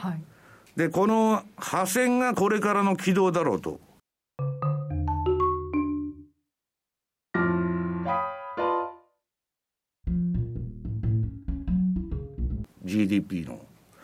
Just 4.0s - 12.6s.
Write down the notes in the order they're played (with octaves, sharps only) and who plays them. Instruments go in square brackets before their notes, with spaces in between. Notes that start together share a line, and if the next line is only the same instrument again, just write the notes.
[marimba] C#3
D3
E2
A5
F#4
C#6
D4
[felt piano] F2 A2 F3 D6 F6 A#6
C#5 F5 G5 B5 D#6 B6
F4 B4 D5 D#5 A5 B5
[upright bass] F3
A#2
D#1
A2
A2
C#4
C#4
F#3
E4
C#3
A#1
G#1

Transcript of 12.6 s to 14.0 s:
GDP の。